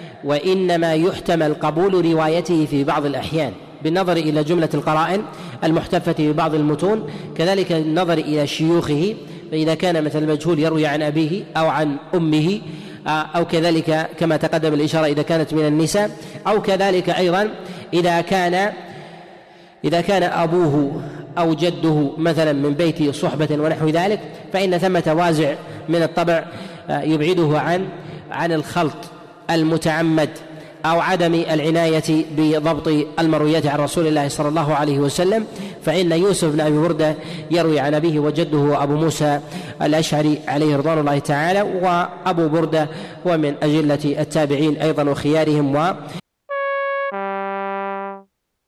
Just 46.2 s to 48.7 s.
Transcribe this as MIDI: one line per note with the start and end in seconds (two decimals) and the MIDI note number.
46.51 47.11 73
47.12 48.20 55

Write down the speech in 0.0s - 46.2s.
وإنما يحتمل قبول روايته في بعض الأحيان بالنظر إلى جملة القرائن المحتفة ببعض المتون كذلك النظر إلى شيوخه فإذا كان مثل المجهول يروي عن أبيه أو عن أمه أو كذلك كما تقدم الإشارة إذا كانت من النساء أو كذلك أيضا إذا كان إذا كان أبوه أو جده مثلا من بيت صحبة ونحو ذلك فإن ثمة وازع من الطبع يبعده عن عن الخلط المتعمد أو عدم العناية بضبط المرويات عن رسول الله صلى الله عليه وسلم. فإن يوسف بن أبي بردة يروي عن أبيه وجده أبو موسى الأشعري عليه رضوان الله تعالى وأبو بردة هو من أجلة التابعين أيضا وخيارهم